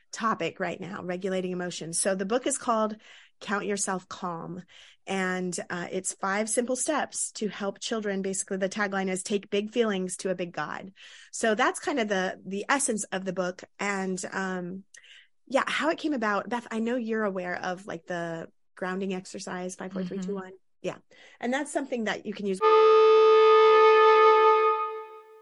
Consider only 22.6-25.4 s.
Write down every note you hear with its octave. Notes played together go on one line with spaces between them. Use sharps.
A4 D#6